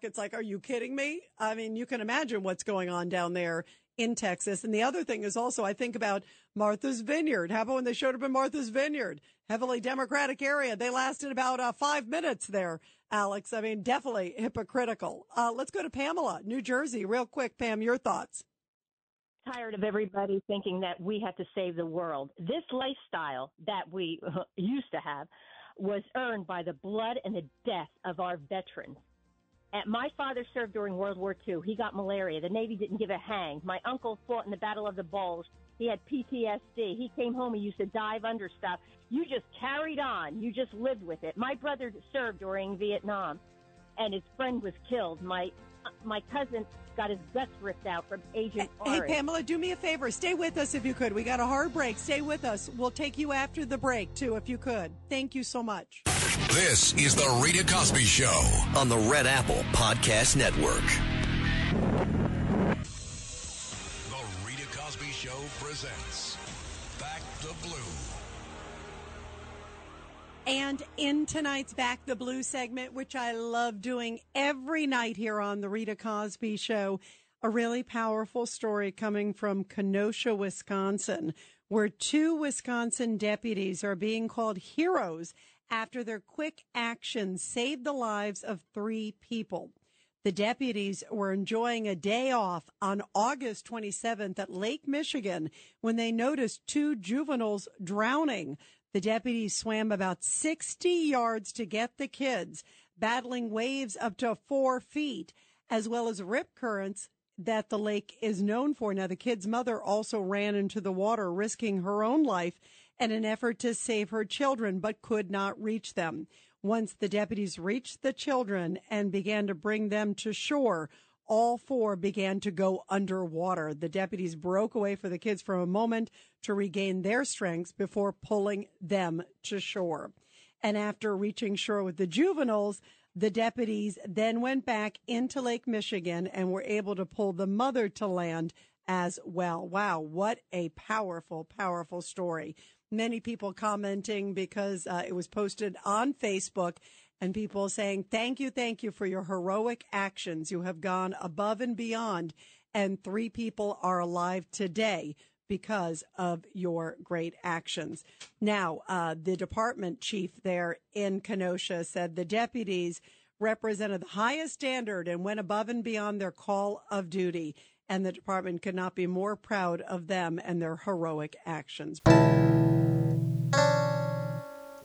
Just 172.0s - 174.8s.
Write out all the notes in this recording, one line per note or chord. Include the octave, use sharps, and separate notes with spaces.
C#2 B2 D3 E3 E4 A5
C#4 D4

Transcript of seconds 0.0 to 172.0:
It's like, are you kidding me? I mean, you can imagine what's going on down there in Texas. And the other thing is also, I think about Martha's Vineyard. How about when they showed up in Martha's Vineyard, heavily Democratic area? They lasted about uh, five minutes there. Alex. I mean, definitely hypocritical. Uh, let's go to Pamela, New Jersey, real quick. Pam, your thoughts. Tired of everybody thinking that we have to save the world. This lifestyle that we used to have was earned by the blood and the death of our veterans. And my father served during World War II. He got malaria. The Navy didn't give a hang. My uncle fought in the Battle of the Bulge. He had PTSD. He came home. He used to dive under stuff. You just carried on. You just lived with it. My brother served during Vietnam, and his friend was killed. My my cousin got his guts ripped out from Agent Orange. Hey, Pamela, do me a favor. Stay with us if you could. We got a hard break. Stay with us. We'll take you after the break, too, if you could. Thank you so much. This is the Rita Cosby Show. on the Red Apple Podcast Network. The Rita Cosby Show presents Back the Blue. And in tonight's Back the Blue segment, which I love doing every night here on the Rita Cosby Show, a really powerful story coming from Kenosha, Wisconsin, where two Wisconsin deputies are being called heroes after their quick actions saved the lives of three people. The deputies were enjoying a day off on August 27th at Lake Michigan when they noticed two juveniles drowning. The deputies swam about 60 yards to get the kids, battling waves up to four feet, as well as rip currents that the lake is known for. Now, the kid's mother also ran into the water, risking her own life in an effort to save her children, but could not reach them. Once the deputies reached the children and began to bring them to shore, all four began to go underwater. The deputies broke away for the kids for a moment to regain their strength before pulling them to shore. And after reaching shore with the juveniles, the deputies then went back into Lake Michigan and were able to pull the mother to land as well. Wow, what a powerful, powerful story. Many people commenting because uh, it was posted on Facebook and people saying, thank you, thank you for your heroic actions. You have gone above and beyond. And three people are alive today because of your great actions. Now, uh, the department chief there in Kenosha said the deputies represented the highest standard and went above and beyond their call of duty. And the department could not be more proud of them and their heroic actions.